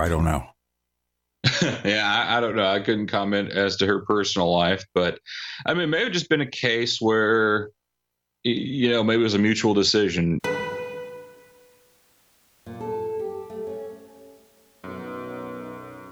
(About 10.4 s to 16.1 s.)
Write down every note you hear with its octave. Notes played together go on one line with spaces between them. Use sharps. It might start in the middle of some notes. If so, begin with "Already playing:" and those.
B4
A#2
A4
G4
A3
C#4
B1 F#2